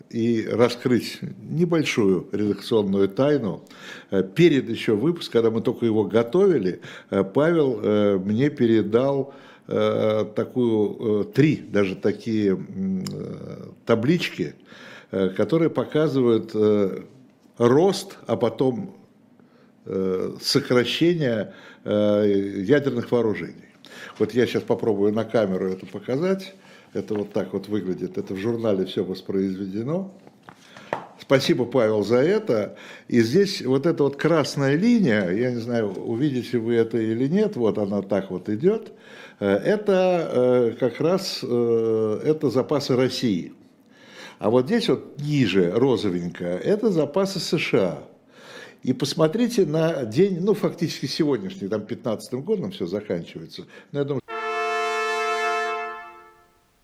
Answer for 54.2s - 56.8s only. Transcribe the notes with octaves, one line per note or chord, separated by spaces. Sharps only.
A#3 F4 A4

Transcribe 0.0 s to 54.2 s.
и раскрыть небольшую редакционную тайну. Перед еще выпуском, когда мы только его готовили, Павел мне передал Э, такую, э, три даже такие э, таблички, которые показывают рост, а потом сокращение ядерных вооружений. Вот я сейчас попробую на камеру это показать. Это вот так вот выглядит. Это в журнале все воспроизведено. Спасибо, Павел, за это. И здесь вот эта вот красная линия, я не знаю, увидите вы это или нет, вот она так вот идет, э, это э, как раз э, это запасы России. А вот здесь вот ниже, розовенькая, это запасы США. И посмотрите на день, ну, фактически сегодняшний, там, 15 годом все заканчивается. Но я думаю,